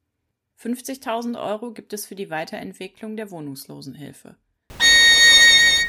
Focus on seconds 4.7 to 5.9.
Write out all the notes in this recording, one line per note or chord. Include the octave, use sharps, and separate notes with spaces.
A#6 C#7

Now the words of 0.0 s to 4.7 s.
50.000 Euro gibt es für die Weiterentwicklung der Wohnungslosenhilfe.